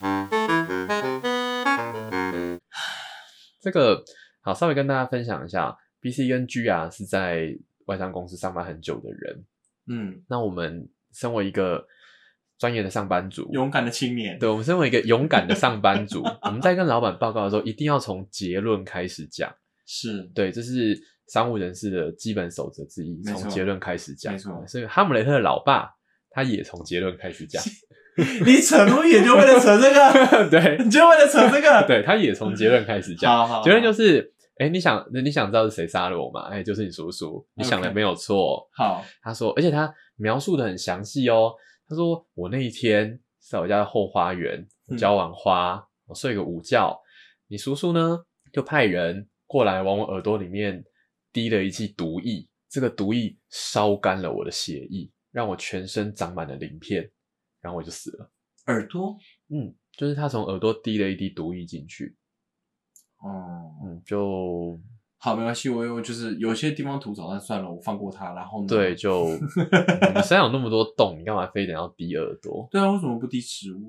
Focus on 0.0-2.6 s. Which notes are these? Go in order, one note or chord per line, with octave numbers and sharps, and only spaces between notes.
G2
A3
E3
F#2
G#3
C3
B3
C#4
A#2
A2
F#2
F2